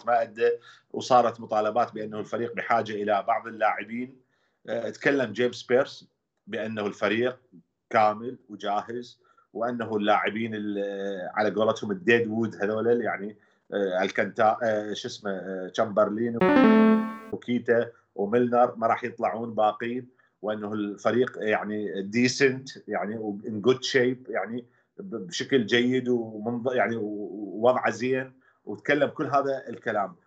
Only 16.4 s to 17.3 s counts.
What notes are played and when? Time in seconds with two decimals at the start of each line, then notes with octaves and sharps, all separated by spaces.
16.41 F#3
16.49 D4
16.56 C4
16.64 A3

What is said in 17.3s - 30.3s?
وكيتا وميلنر ما راح يطلعون باقين وأنه الفريق يعني decent يعني in good shape يعني بشكل جيد ومنظ يعني ووضعه زين. وتكلم كل هذا الكلام